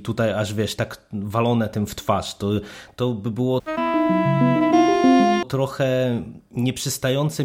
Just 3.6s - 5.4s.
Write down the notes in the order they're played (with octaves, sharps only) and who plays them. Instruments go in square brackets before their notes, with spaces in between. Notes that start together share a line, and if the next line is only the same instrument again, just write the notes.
[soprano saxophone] D#4
[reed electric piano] B3 [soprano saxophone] E4
[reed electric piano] D#4
F#3
C#3
B3
D#4
[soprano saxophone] E4
[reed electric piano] E4 [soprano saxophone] F4
[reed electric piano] G4
C4
G#3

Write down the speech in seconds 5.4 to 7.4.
trochę nieprzystające